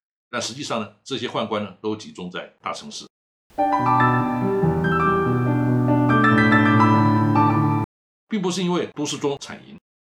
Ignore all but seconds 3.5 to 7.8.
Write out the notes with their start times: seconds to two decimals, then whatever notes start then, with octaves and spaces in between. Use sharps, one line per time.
3.58 D4 D5 G5
3.72 G5 B5
3.79 B2
3.86 A5 D6
4.00 B2 E6 A6
4.21 B2
4.42 G3
4.63 E2
4.84 G3 G6
4.92 E6
5.00 D6 G6
5.05 G3
5.26 B2
5.46 D4
5.68 B2
5.88 D4
6.09 A3 D6 G6
6.23 E6 A6
6.31 A2
6.38 G6 B6
6.51 D4 E6 A6
6.65 D6 G6
6.73 A2
6.79 B5 E6
6.93 D3
7.14 D3
7.35 D3 A5 D6
7.49 A5 D6
7.57 D3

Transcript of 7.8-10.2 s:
并不是因为都市中产银，